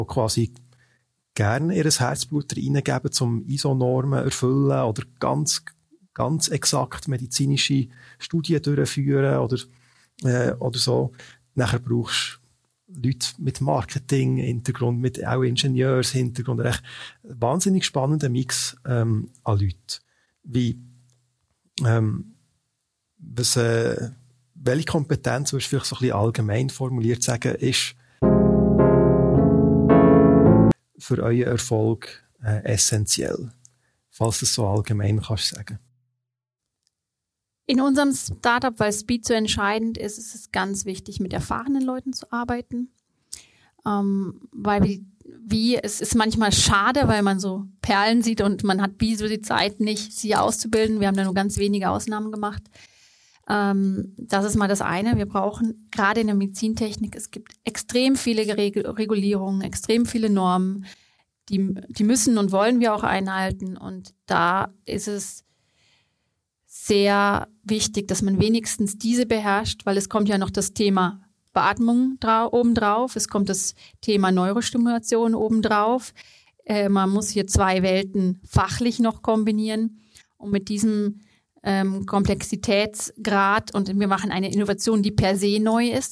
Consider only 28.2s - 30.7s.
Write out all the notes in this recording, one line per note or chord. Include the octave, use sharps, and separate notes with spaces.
C#2 C3 F3 G#3
C#2 C3 F3 G#3
F2 C#3 E3 A3
F2 C#3 E3 A3
A1 A2 F3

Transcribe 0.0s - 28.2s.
quasi gerne ihr Herzblut reingeben, um ISO-Normen erfüllen oder ganz, ganz exakt medizinische Studien durchführen oder, äh, oder so. Nachher brauchst du Leute mit Marketing-Hintergrund, mit auch Ingenieurs-Hintergrund, echt wahnsinnig spannender Mix ähm, an Leuten. Wie, ähm, was, äh, welche Kompetenz, würdest du vielleicht so ein bisschen allgemein formuliert sagen, ist